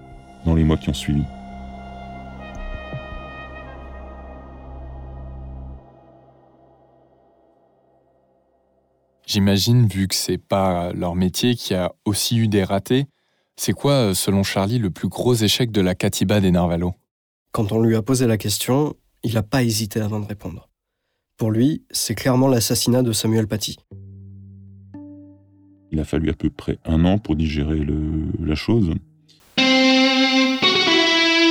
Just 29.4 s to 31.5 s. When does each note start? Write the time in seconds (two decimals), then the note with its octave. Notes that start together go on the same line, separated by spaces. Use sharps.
29.58 C4
30.64 F#4
30.76 F#4
30.87 E4